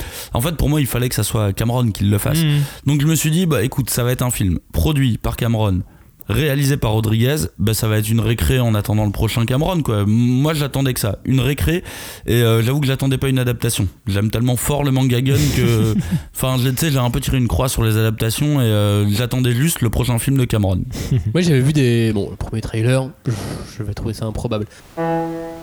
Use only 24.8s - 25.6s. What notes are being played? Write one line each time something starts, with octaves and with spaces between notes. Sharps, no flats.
E3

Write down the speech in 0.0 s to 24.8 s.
en fait, pour moi, il fallait que ça soit Cameron qui le fasse. Mhm. Donc, je me suis dit, bah écoute, ça va être un film produit par Cameron. Réalisé par Rodriguez, bah ça va être une récré en attendant le prochain Cameron quoi. Moi j'attendais que ça, une récré et euh, j'avoue que j'attendais pas une adaptation. J'aime tellement fort le manga gun que enfin je- tu sais j'ai un peu tiré une croix sur les adaptations et euh, j'attendais juste le prochain film de Cameron. Moi j'avais vu des. Bon, le premier trailer, je vais trouver ça improbable.